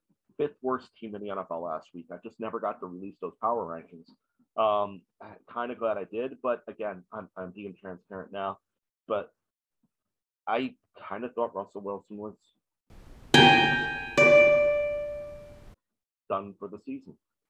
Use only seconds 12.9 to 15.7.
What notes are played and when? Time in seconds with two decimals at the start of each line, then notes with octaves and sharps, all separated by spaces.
13.34 G5 G#5 A#5
14.17 D5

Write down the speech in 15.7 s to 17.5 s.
done for the season